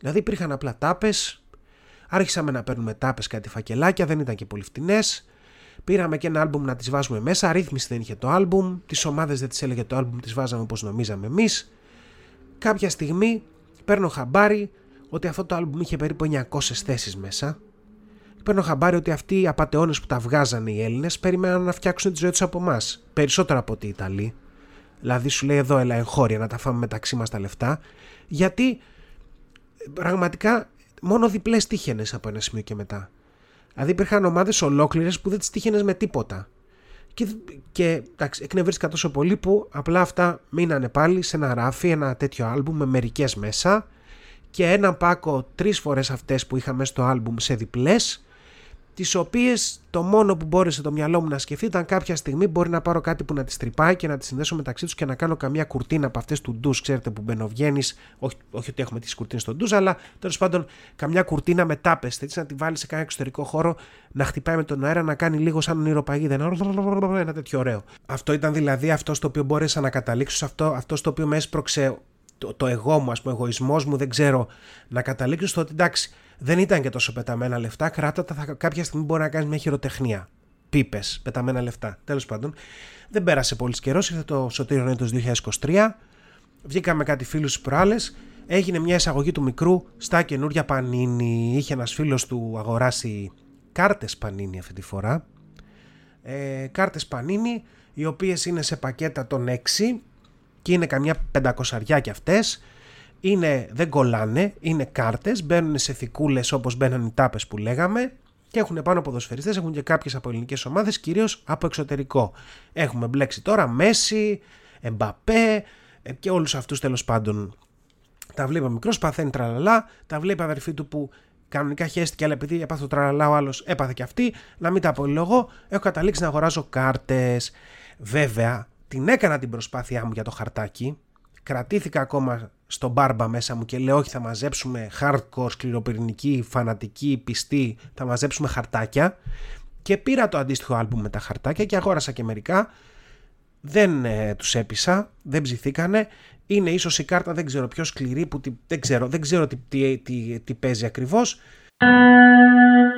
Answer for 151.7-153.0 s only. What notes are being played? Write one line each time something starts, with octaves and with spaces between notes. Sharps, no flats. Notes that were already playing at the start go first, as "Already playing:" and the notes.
B3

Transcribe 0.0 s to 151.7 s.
Δηλαδή υπήρχαν απλά τάπες, Άρχισαμε να παίρνουμε τάπες κάτι φακελάκια, δεν ήταν και πολύ φτηνές. Πήραμε και ένα άλμπουμ να τις βάζουμε μέσα. Αρρύθμιση δεν είχε το άλμπουμ. Τις ομάδες δεν τις έλεγε το άλμπουμ, τις βάζαμε όπως νομίζαμε εμείς. Κάποια στιγμή παίρνω χαμπάρι ότι αυτό το άλμπουμ είχε περίπου 900 θέσεις μέσα. Παίρνω χαμπάρι ότι αυτοί οι απαταιώνες που τα βγάζανε οι Έλληνες περιμέναν να φτιάξουν τη ζωή τους από εμάς. Περισσότερο από ότι οι Ιταλοί. Δηλαδή σου λέει εδώ, έλα εγχώρια να τα φάμε μεταξύ μας τα λεφτά. Γιατί πραγματικά μόνο διπλές τύχαινες από ένα σημείο και μετά. Δηλαδή υπήρχαν ομάδες ολόκληρες που δεν τις τύχαινες με τίποτα. Και, και εντάξει, εκνευρίστηκα τόσο πολύ που απλά αυτά μείνανε πάλι σε ένα ράφι, ένα τέτοιο άλμπουμ με μερικές μέσα και ένα πάκο τρεις φορές αυτές που είχαμε στο άλμπουμ σε διπλές τις οποίες το μόνο που μπόρεσε το μυαλό μου να σκεφτεί ήταν κάποια στιγμή μπορεί να πάρω κάτι που να τις τρυπάει και να τις συνδέσω μεταξύ τους και να κάνω καμία κουρτίνα από αυτές του ντους, ξέρετε που μπαινοβγαίνεις, όχι, όχι ότι έχουμε τις κουρτίνες στο ντους, αλλά τέλος πάντων καμιά κουρτίνα με τάπες, έτσι να τη βάλεις σε κανένα εξωτερικό χώρο, να χτυπάει με τον αέρα, να κάνει λίγο σαν ονειροπαγίδα, ένα τέτοιο ωραίο. Αυτό ήταν δηλαδή αυτό στο οποίο μπόρεσα να καταλήξω, αυτό, αυτό στο οποίο με έσπρωξε το, το εγώ μου, α πούμε, ο εγωισμός μου, δεν ξέρω, να καταλήξω στο ότι εντάξει, δεν ήταν και τόσο πεταμένα λεφτά. Κράτα τα, θα, κάποια στιγμή μπορεί να κάνεις μια χειροτεχνία. Πίπες, πεταμένα λεφτά. Τέλος πάντων, δεν πέρασε πολύς καιρός. Ήρθε το Σωτήριο Νέτο 2023. Βγήκαμε κάτι φίλους στι προάλλες. Έγινε μια εισαγωγή του μικρού στα καινούρια πανίνι. Είχε ένας φίλος του αγοράσει κάρτες πανίνι αυτή τη φορά. Ε, κάρτες πανίνι, οι οποίες είναι σε πακέτα των 6 και είναι καμιά πεντακοσαριά κι αυτές είναι, δεν κολλάνε, είναι κάρτες, μπαίνουν σε θικούλες όπως μπαίνουν οι τάπες που λέγαμε και έχουν πάνω ποδοσφαιριστές, έχουν και κάποιες από ελληνικές ομάδες, κυρίως από εξωτερικό. Έχουμε μπλέξει τώρα Μέση, Εμπαπέ και όλους αυτούς τέλος πάντων. Τα βλέπει ο μικρός, παθαίνει τραλαλά, τα βλέπει αδερφή του που κανονικά χαίστηκε, αλλά επειδή έπαθε το τραλαλά ο άλλος έπαθε και αυτή. Να μην τα απολυλογώ, έχω καταλήξει να αγοράζω κάρτες. Βέβαια, την έκανα την προσπάθειά μου για το χαρτάκι. Κρατήθηκα ακόμα στον μπάρμπα μέσα μου και λέω όχι θα μαζέψουμε hardcore, σκληροπυρηνική, φανατική, πιστή, θα μαζέψουμε χαρτάκια και πήρα το αντίστοιχο άλμπουμ με τα χαρτάκια και αγόρασα και μερικά. Δεν ε, τους έπεισα, δεν ψηθήκανε. Είναι ίσως η κάρτα δεν ξέρω πιο σκληρή που δεν ξέρω, δεν ξέρω τι, τι, τι, τι παίζει ακριβώς.